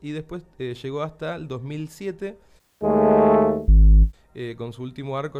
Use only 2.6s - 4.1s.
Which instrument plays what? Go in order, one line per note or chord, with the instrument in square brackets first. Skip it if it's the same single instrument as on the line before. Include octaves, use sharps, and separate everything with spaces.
[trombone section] D#2 G#3 A3
[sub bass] G#1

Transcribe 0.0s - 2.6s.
y después eh, llegó hasta el 2007